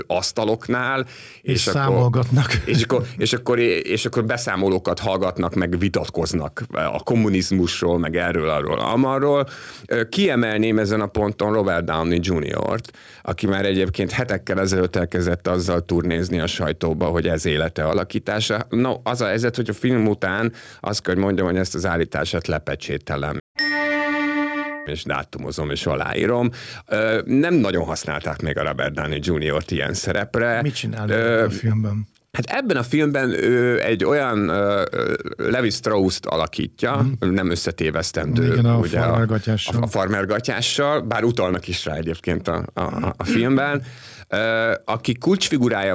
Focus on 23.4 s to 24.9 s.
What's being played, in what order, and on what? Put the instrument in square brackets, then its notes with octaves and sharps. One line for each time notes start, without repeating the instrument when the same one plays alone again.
[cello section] D4 [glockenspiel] A#6